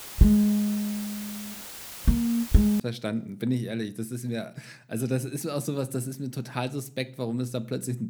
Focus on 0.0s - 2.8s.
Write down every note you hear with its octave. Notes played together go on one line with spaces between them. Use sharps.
G#3
A#3
G#3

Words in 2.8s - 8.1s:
verstanden. Bin ich ehrlich. Das ist mir, also das ist auch sowas, das ist mir total suspekt, warum es da plötzlich einen